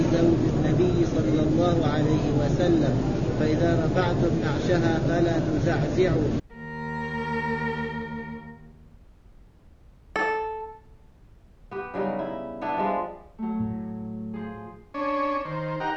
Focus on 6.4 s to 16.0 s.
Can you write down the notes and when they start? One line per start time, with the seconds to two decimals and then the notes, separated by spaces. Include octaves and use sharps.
6.53 D#2 A#4
10.16 A4
11.71 B3 G4
11.94 C#3 F#3 G3 D#4
12.19 E4
12.62 B3 D4 E4
12.77 F3 G3 G#3 C4
13.38 F#3 A3
13.60 A2
14.34 F3 G#4
14.94 C#4 D4 C#5
15.45 D#3 C5
15.80 D#4 G4 A#4 F#5 G5 A#5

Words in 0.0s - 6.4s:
زوج النبي صلى الله عليه وسلم. فإذا رفعتم نعشها فلا تزعزعوا